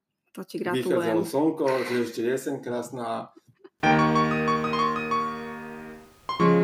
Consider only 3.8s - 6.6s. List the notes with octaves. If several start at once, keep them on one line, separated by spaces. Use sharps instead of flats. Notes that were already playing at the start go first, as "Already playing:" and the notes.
D#2 D#3 A#3 G5
C#6
C#6
D#6
C#6
D#6
C6
C#6
D#6
C#6
C6
C#3 F3 G#3 C#6